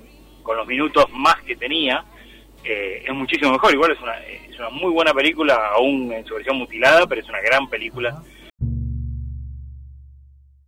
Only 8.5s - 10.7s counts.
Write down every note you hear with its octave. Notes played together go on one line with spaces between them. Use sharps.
C#2 A#2 A#3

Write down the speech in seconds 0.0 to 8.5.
con los minutos más que tenía, eh, es muchísimo mejor. Igual es una, es una muy buena película, aún en su versión mutilada, pero es una gran película